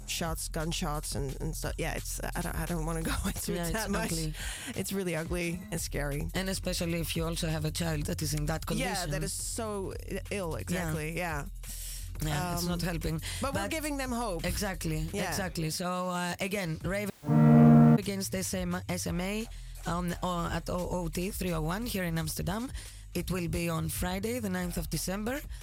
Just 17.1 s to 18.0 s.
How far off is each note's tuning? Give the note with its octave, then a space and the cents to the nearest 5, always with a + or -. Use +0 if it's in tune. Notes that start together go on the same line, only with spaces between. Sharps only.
D3 +30 A#3 +0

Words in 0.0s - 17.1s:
shots, gunshots, and, and stuff. Yeah, it's I don't, I don't want to go into Yeah, it it's much. ugly. It's really ugly and scary. And especially if you also have a child that is in that condition. Yeah, that is so ill. Exactly. Yeah. Yeah, it's Um, not helping. But, we're giving them hope. Exactly, Yeah. exactly. So uh, again, Rave